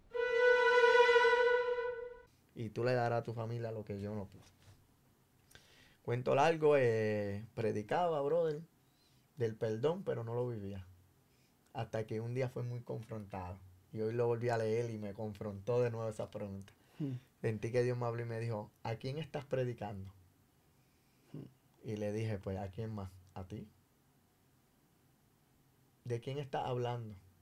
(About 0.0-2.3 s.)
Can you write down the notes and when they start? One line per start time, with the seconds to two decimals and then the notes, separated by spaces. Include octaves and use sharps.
0.14 A#4 B4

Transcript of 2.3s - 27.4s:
y tú le darás a tu familia lo que yo no pude. Cuento largo, eh, predicaba, brother, del perdón, pero no lo vivía. Hasta que un día fue muy confrontado. Y hoy lo volví a leer y me confrontó de nuevo esa pregunta. Hmm. Sentí que Dios me habló y me dijo, ¿a quién estás predicando? Y le dije, pues, ¿a quién más? ¿A ti? ¿De quién estás hablando?